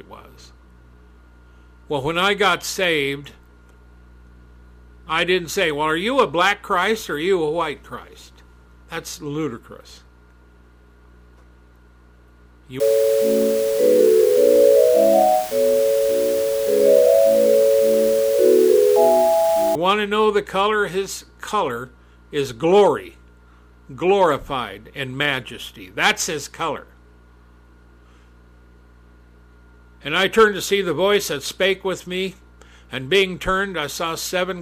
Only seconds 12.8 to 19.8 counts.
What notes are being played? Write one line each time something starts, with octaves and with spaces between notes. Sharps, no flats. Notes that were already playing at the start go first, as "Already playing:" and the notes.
Already playing: A4 C#5
A3 C#4 F#4
G#3 B3 D#4 F#4 G#4 B4
F#4 A4
G#4 B4
B4
B3 D#4 F#4 A4 C#5
B4
A4 C#5
B4 D#5
G#3 C#4 E4 C#5 E5
D#5 F#5
B3 F#4 A4 C#5
B3 D#4 F#4
G#3 C#4 E4 G#4 B4
C#5
B4 D#5
C#5 E5
A3 C#4 E4 C#5
B4
A4 C#5
A3 D#4 F#4
B4
B3 E4 F#4 A4
G#4 B4
B3 D#4 F#4 E5 G#5
G#3 D#4 F#4